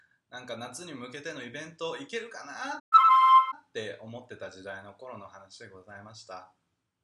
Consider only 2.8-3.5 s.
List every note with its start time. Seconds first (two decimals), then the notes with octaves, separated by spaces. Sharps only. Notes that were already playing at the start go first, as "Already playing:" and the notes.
2.92 E6
2.97 C6
3.03 E6
3.08 C6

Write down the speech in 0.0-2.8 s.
なんか夏に向けてのイベント行けるかな？